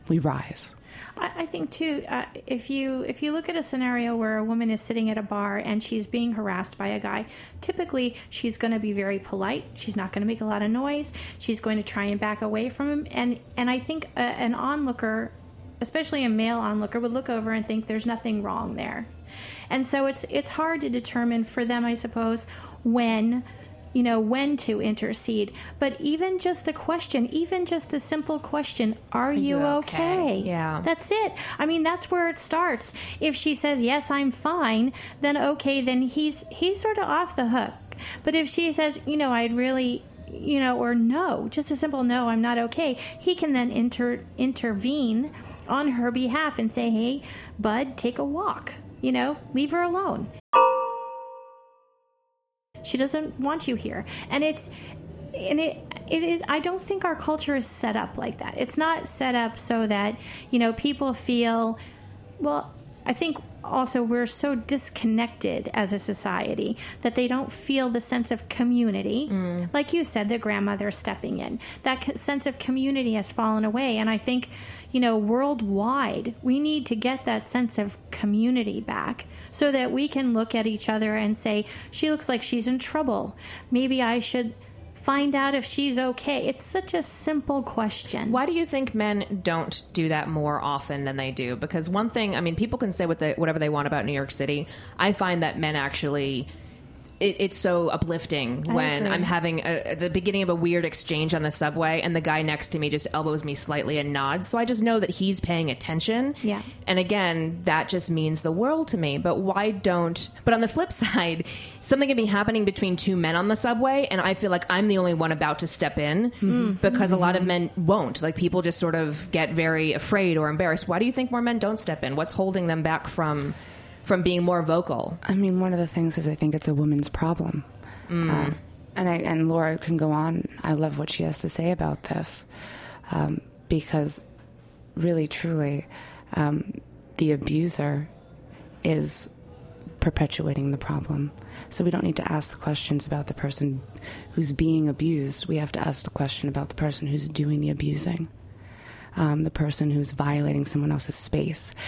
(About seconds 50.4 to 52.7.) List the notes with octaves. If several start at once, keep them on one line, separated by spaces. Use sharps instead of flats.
A#4 C5 A#5 B5 D6